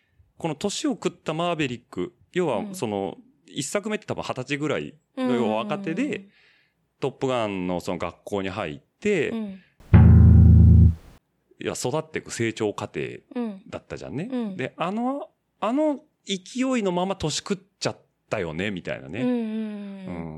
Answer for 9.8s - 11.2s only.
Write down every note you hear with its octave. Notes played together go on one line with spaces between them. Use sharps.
E2 A2 C3 F3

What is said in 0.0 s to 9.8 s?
この年を食ったマーベリック、要は、その、一作目って多分二十歳ぐらいの要は若手で、うんトップガンのその学校に入って、うん。